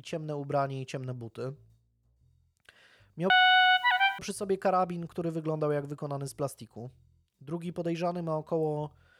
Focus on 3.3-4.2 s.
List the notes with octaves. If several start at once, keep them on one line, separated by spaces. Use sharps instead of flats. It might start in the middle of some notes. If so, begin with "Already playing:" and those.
Already playing: F#5
B5
F#5
G5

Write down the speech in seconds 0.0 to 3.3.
ciemne ubranie i ciemne buty. Miał